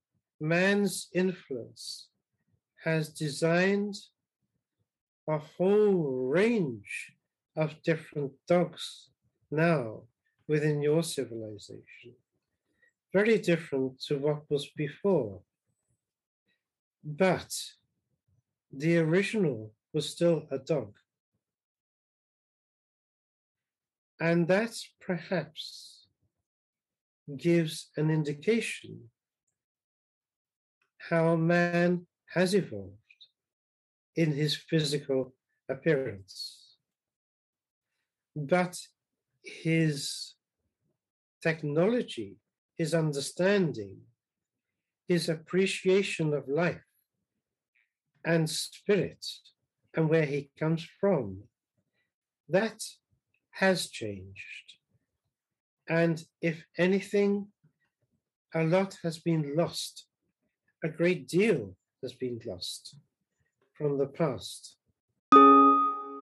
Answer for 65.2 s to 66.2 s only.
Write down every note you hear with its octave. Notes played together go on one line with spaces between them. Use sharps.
C#4 G#4 D#6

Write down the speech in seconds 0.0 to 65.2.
man's influence has designed a whole range of different dogs now within your civilization. Very different to what was before. But the original was still a dog. And that perhaps gives an indication how man has evolved in his physical appearance. But his technology, his understanding, his appreciation of life and spirit and where he comes from, that has changed. And if anything, a lot has been lost. A great deal has been lost from the past.